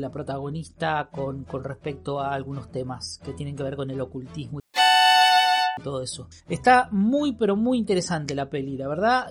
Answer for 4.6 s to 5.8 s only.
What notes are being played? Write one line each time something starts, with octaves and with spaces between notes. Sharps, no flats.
F#5 A5